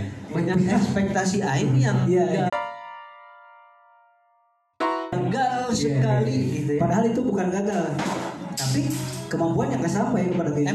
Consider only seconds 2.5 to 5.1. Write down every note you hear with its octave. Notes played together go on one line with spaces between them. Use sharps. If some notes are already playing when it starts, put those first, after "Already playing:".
D5 F5 A#5 B5
E4 F#4 B4 A#5 C6 C#6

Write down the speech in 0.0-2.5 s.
banyak ekspektasi aing yang Iya, iya.